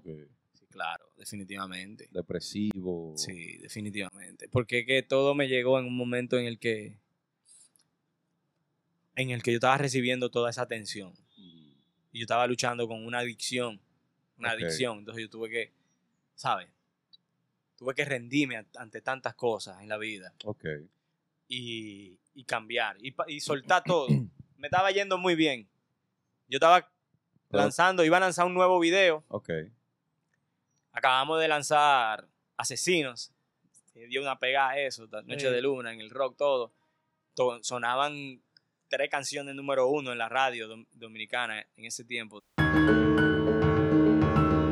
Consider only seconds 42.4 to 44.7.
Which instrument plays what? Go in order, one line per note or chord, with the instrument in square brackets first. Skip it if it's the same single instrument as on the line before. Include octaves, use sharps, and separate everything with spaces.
[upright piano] D#2 G#6
D#3 G#6
A3 F#6
D#2
D#2 F#6
D#3
A3
D#2
D#2
D#3
A3
D#2
D#2 E6
D#3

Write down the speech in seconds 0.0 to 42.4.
que Sí, claro, definitivamente. depresivo. Sí, definitivamente. Porque que todo me llegó en un momento en el que en el que yo estaba recibiendo toda esa atención. Mm, Y yo estaba luchando con una adicción. Una adicción. Entonces yo tuve que, ¿sabes? Tuve que rendirme an- ante tantas cosas en la vida. Ok. y, y cambiar y soltar todo. Me estaba yendo muy bien. Yo estaba lanzando, iba a lanzar un nuevo video. Ok. Acabamos de lanzar Asesinos. que dio una pegada a eso, Noche Sí. de Luna, en el rock, todo. To- Sonaban tres canciones número uno en la radio dom- dominicana en ese tiempo